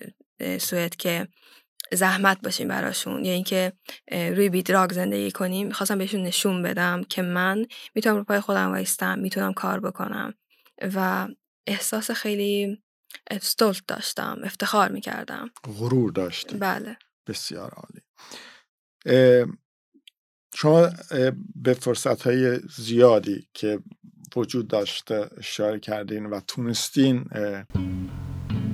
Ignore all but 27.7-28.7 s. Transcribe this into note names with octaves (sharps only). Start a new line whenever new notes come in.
F#2 C#4
F1
G#2 C3 F#3 A3